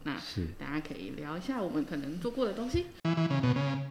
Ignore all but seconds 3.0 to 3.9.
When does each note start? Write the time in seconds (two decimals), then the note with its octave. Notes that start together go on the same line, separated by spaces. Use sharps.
3.05 E3
3.17 E3
3.30 C#3
3.43 B2
3.56 C#3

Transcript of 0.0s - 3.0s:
那是大家可以聊一下我们可能做过的东西。